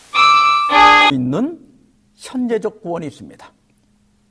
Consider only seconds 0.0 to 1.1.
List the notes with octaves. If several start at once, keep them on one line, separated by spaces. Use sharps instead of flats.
D6 E6
D4 G#4